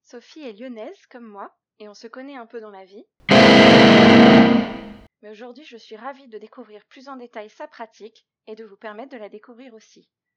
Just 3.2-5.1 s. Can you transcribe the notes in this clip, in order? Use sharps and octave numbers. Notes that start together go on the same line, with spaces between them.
G#3 A#3 C4 E4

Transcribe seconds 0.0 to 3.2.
Sophie est lyonnaise comme moi et on se connaît un peu dans la vie,